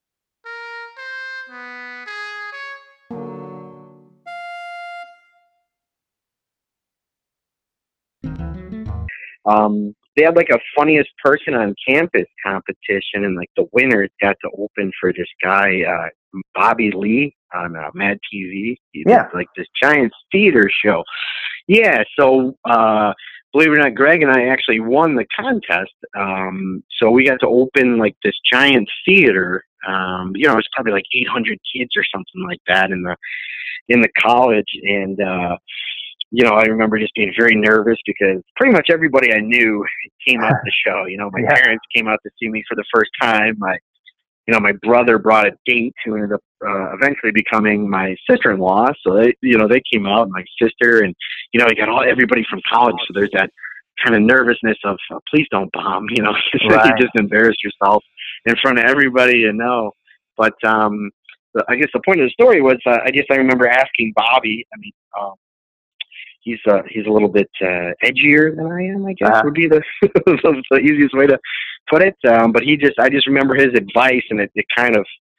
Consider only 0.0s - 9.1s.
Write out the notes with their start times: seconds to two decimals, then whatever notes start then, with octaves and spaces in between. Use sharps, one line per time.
0.45 A#4
0.98 C5
1.50 B3
2.07 G#4
2.52 C#5
3.11 D3 F#3 A#3
4.26 F5
8.24 D1 D#3 C4
8.38 D2 E3
8.54 F#3
8.72 A3
8.86 D#2 G#2